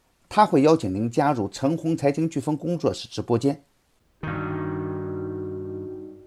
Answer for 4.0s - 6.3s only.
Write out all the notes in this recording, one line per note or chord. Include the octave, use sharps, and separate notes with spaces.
G2 D#3 D#4 F#4